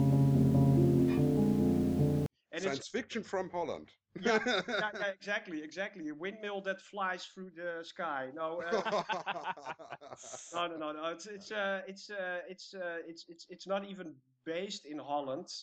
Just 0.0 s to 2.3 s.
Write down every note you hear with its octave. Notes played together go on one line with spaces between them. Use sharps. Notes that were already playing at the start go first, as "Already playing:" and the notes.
Already playing: F1 C#3
C#3
F1
C#3
F3
F2
D3
G#3
F2
F2
D3